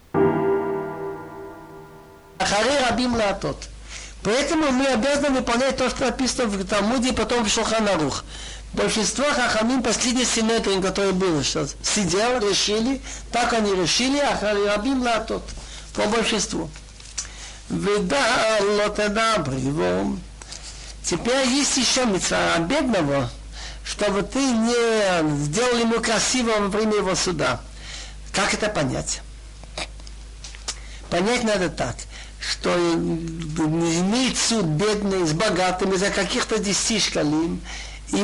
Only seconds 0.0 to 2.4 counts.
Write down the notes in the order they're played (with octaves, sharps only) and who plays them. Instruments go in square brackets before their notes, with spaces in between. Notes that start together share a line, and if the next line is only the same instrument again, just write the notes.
[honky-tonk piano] G2 D#3 E3 A#3 G4